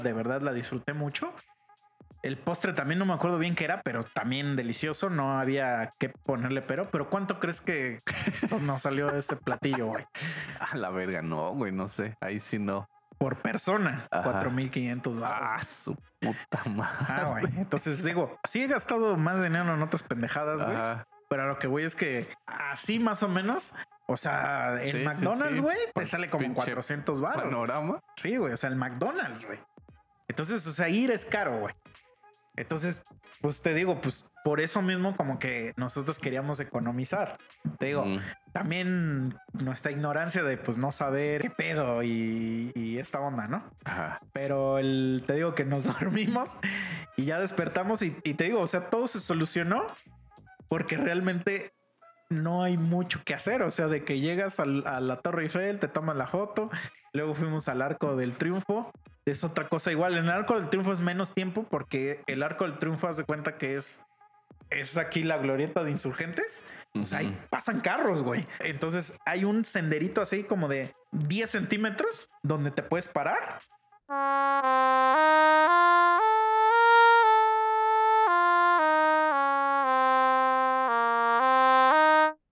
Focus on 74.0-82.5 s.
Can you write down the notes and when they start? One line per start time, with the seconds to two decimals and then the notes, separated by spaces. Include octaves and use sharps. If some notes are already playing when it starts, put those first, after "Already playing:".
74.11 C#4
74.62 C4
75.14 D#4
75.67 F4
76.19 A4
76.71 A#4
77.23 A4
78.27 F4
78.79 D#4
79.32 C#4
79.84 C4
80.88 A#3
81.40 C4
81.91 D#4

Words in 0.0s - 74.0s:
De verdad la disfruté mucho. El postre también no me acuerdo bien qué era, pero también delicioso. No había que ponerle pero. Pero ¿cuánto crees que nos salió ese platillo, güey? A la verga, no, güey, no sé. Ahí sí no. Por persona, Ajá. 4500 Ah, su puta madre. Ah, güey. Entonces digo, sí he gastado más dinero en otras pendejadas, güey. Pero a lo que voy es que así más o menos, o sea, sí, McDonald's, sí. güey, te sale como pinche 400 baros. Panorama. Sí, güey, o sea, el McDonald's, güey. Entonces, o sea, ir es caro, güey. Entonces, pues te digo, pues por eso mismo como que nosotros queríamos economizar. Te digo, Mm. también nuestra ignorancia de pues no saber qué pedo y, y esta onda, ¿no? Ajá. Pero el, te digo que nos dormimos y ya despertamos y, y te digo, o sea, todo se solucionó porque realmente no hay mucho que hacer. O sea, de que llegas al- a la Torre Eiffel, te tomas la foto, luego fuimos al Arco del Triunfo. Es otra cosa igual. En el Arco del Triunfo es menos tiempo porque el Arco del Triunfo haz de cuenta que es, es aquí la glorieta de insurgentes. O sea, ahí pasan carros, güey. Entonces hay un senderito así como de 10 centímetros donde te puedes parar